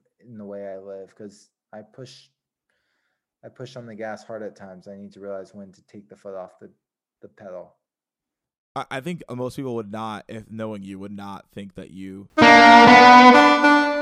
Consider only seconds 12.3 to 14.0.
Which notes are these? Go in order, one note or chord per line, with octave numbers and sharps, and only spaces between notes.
D#4
A#3 D4
B3
D4
D4